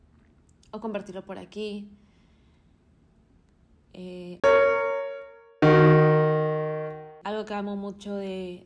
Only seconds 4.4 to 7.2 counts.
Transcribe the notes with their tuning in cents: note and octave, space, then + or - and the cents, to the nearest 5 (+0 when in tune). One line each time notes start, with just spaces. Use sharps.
A#4 -20 C#5 +0
D#3 -15 F#4 +0